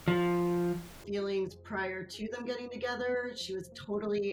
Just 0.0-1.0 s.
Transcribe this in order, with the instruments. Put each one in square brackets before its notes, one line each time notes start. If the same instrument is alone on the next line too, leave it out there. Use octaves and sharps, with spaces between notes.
[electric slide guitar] F3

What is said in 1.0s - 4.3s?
feelings prior to them getting together. She was totally